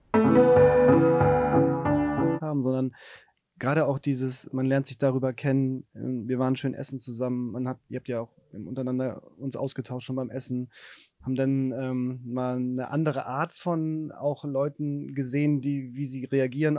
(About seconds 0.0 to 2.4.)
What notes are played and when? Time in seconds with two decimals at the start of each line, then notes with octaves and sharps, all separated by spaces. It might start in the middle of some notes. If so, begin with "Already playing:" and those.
0.14 A3
0.24 C#3 E3
0.35 B3
0.56 D2
0.88 C#3 E3
1.20 D2
1.53 C#3 E3
1.85 D2 D4
2.17 C#3 E3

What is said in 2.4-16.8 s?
haben, sondern gerade auch dieses, man lernt sich darüber kennen, ähm, wir waren schön essen zusammen, man hat, ihr habt ja auch untereinander uns ausgetauscht schon beim Essen, haben dann ähm, mal eine andere Art von auch Leuten gesehen, die, wie sie reagieren